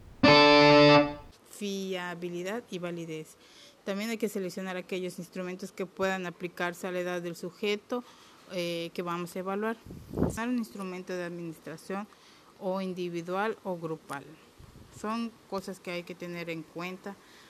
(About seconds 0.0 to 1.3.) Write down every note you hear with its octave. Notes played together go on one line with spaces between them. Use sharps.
D4 A4